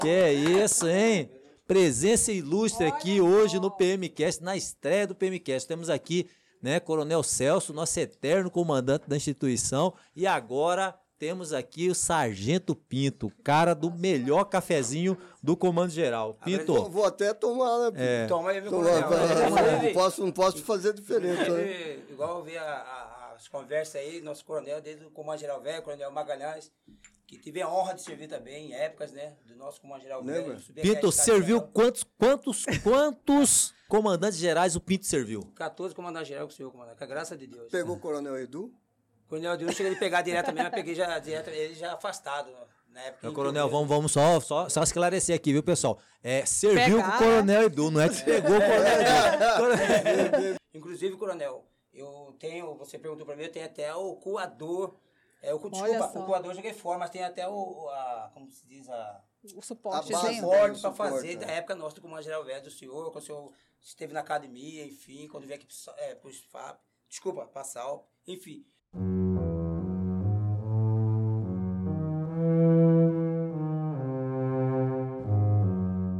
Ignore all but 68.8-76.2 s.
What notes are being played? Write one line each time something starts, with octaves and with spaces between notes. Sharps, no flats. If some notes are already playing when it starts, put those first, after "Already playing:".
F#2
E2
F#2
G#2
A2
F#2
D#3
E3
E3
D#3
C3
G#2
F#2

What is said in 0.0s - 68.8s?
Que é isso, hein? Presença ilustre aqui hoje no PMcast, na estreia do PMcast. Temos aqui, né, Coronel Celso, nosso eterno comandante da instituição, e agora temos aqui o Sargento Pinto, o cara do melhor cafezinho do Comando Geral. Vou, Pinto, vou até tomar, né? É. Toma aí, meu Toma, coronel. não, posso, não posso fazer diferente. né? Igual eu vi a- a- as conversas aí, nosso coronel, desde o Comando Geral Velho, Coronel Magalhães, que tive a honra de servir também em épocas, né, do nosso Comando Geral Lembra? Velho. Pinto serviu geral. quantos, quantos, quantos comandantes gerais o Pinto serviu? 14 comandantes geral que o senhor comandante, com a graça de Deus. Pegou o Coronel Edu? Coronel de um cheguei a pegar diretamente, mas peguei já, direto, ele já afastado, né, na época. Coronel, vamos, vamos só, só, só esclarecer aqui, viu, pessoal? É, serviu Pegar, com o Coronel Edu, não é que pegou o Coronel Edu. Inclusive, coronel, eu tenho, você perguntou pra mim, eu tenho até o coador. É, o, desculpa, o coador eu joguei fora, mas tem até o, a, como se diz, a, O A suportezinho. base- suporte para suporte, fazer é. da época nossa do Comando Geral Velho do senhor, quando o senhor esteve na academia, enfim, quando veio aqui pro, é, FAP, desculpa, pra SAL, enfim.